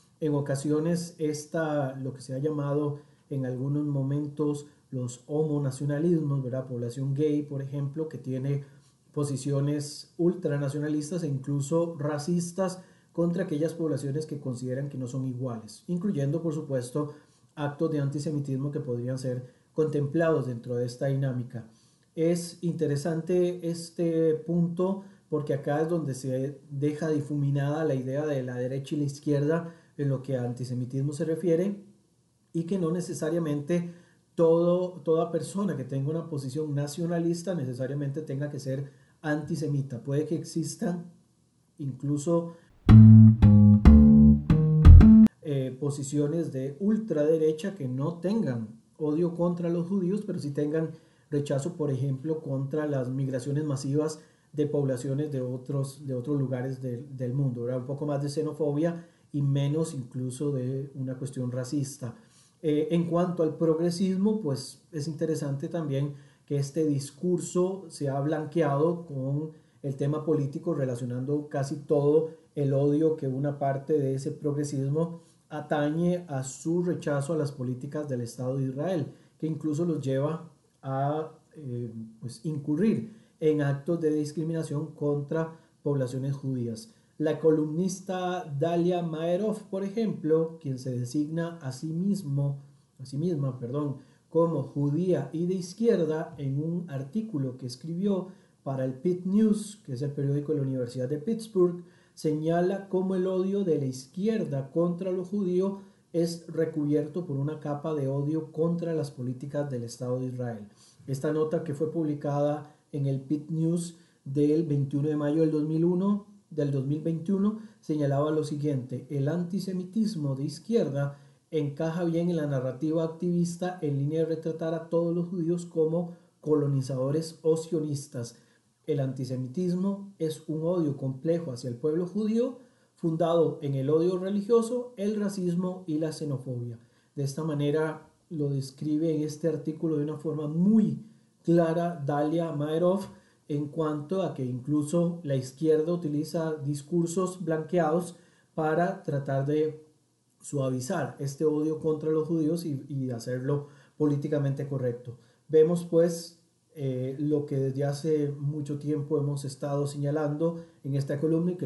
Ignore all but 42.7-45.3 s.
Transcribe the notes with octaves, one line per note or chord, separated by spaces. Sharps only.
A2
G#2
D2
D#3
E1
A3